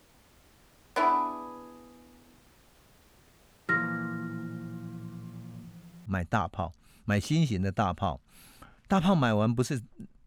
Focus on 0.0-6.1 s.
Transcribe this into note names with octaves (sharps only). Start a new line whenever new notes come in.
B3 D4 E4 G#4
A#2 E3 F3 F6 A#6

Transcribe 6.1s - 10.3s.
买大炮，买新型的大炮。大炮买完不是